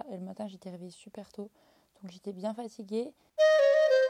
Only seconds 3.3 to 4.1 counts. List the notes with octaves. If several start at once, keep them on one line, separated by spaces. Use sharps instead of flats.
D#5
C#5
D#5
C5